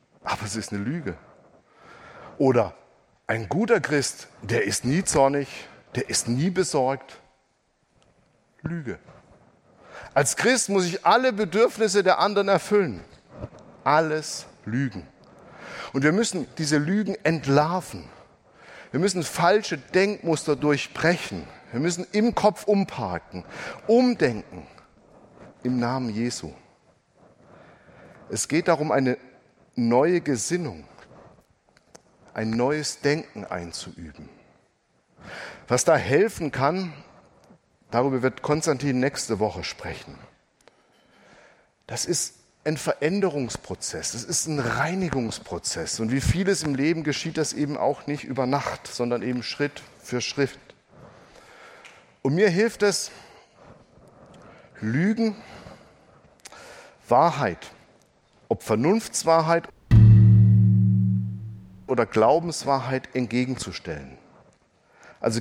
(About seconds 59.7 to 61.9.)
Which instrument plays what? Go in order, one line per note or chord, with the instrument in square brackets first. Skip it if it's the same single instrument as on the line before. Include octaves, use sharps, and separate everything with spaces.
[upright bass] A2 F#3